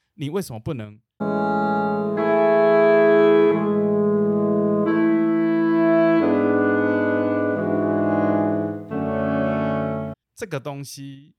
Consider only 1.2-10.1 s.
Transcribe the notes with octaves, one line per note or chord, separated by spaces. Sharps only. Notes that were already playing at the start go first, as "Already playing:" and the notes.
Already playing: A2 E3 G#3 C#4
E3 A3 E4 G#4
A2 E3 G#3
E3 A3 E4
G#2 G#3 B3 D4
G#2 E3 G#3 D4 F#4
F#2 D3 A3 C#4